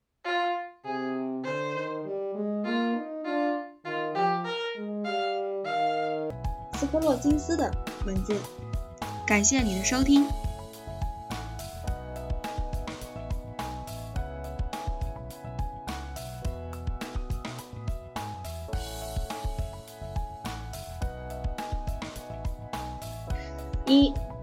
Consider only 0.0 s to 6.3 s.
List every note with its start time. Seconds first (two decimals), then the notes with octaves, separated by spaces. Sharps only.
0.25 F4
0.85 C3 G#4
1.44 D3 C5
1.74 D#3
2.05 G3
2.35 G#3
2.65 A#3 F4
2.95 D#4
3.25 D4 F4
3.85 D#3 F4
4.15 F3 G4
4.45 A#4
4.75 G#3
5.05 G3 F5
5.65 D#3 F5